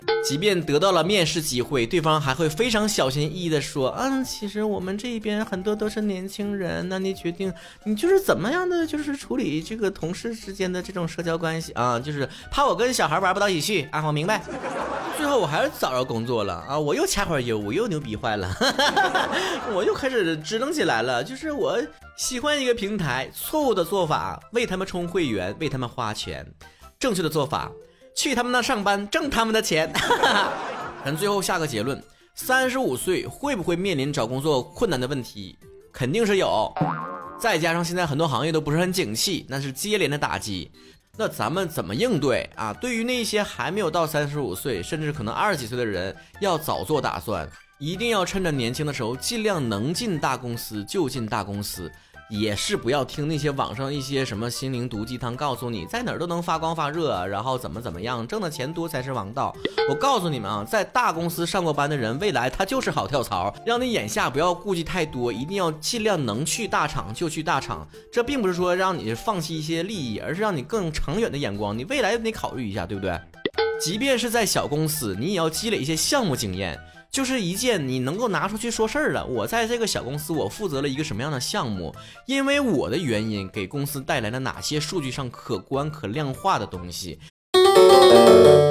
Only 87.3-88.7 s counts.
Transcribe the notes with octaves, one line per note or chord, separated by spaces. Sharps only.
F#4
G4
F#3 A4
C4 G4
F#4
A#2
G4
F#2 A4
D3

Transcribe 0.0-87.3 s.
即便得到了面试机会，对方还会非常小心翼翼地说：“嗯，其实我们这边很多都是年轻人，那你决定你就是怎么样的，就是处理这个同事之间的这种社交关系啊，就是怕我跟小孩玩不到一起去啊，我明白。最后我还是找着工作了啊，我又掐会儿业务，又牛逼坏了，我又开始支棱起来了。就是我喜欢一个平台，错误的做法为他们充会员，为他们花钱，正确的做法。”去他们那上班挣他们的钱，咱最后下个结论：三十五岁会不会面临找工作困难的问题？肯定是有。再加上现在很多行业都不是很景气，那是接连的打击。那咱们怎么应对啊？对于那些还没有到三十五岁，甚至可能二十几岁的人，要早做打算，一定要趁着年轻的时候，尽量能进大公司就进大公司。也是不要听那些网上一些什么心灵毒鸡汤，告诉你在哪儿都能发光发热，然后怎么怎么样，挣的钱多才是王道。我告诉你们啊，在大公司上过班的人，未来他就是好跳槽。让你眼下不要顾忌太多，一定要尽量能去大厂就去大厂。这并不是说让你放弃一些利益，而是让你更长远的眼光。你未来得考虑一下，对不对？即便是在小公司，你也要积累一些项目经验。就是一件你能够拿出去说事儿的。我在这个小公司，我负责了一个什么样的项目？因为我的原因，给公司带来了哪些数据上可观、可量化的东西？